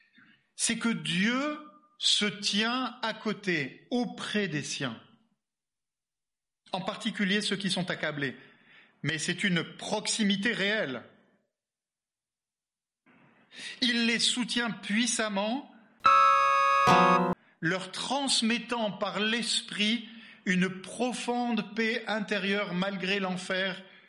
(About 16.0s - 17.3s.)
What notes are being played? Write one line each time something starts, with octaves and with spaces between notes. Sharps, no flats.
C#5 D#6 E6
F3 F#3 B3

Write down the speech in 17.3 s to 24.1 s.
leur transmettant par l'esprit une profonde paix intérieure malgré l'enfer